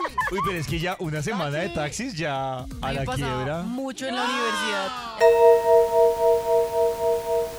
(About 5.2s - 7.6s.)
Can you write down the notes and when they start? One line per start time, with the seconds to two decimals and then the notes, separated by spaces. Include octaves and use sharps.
5.21 A#4 E5 A#5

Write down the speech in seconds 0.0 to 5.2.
Uy, pero es que ya una semana de taxis ya a me la pasaba quiebra. mucho en la universidad.